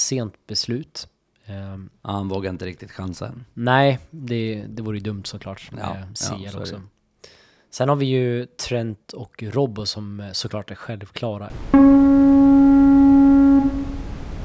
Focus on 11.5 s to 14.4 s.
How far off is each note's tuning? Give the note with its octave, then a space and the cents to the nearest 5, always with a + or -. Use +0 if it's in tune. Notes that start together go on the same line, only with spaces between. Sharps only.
C#4 -5